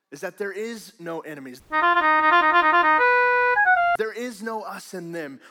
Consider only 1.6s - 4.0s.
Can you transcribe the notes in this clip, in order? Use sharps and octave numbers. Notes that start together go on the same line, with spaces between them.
D#4
F4
F4
D#4
D#4
F4
D#4
F4
D#4
F4
D#4
B4
G#5
F#5
F5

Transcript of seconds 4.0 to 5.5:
There is no us and them.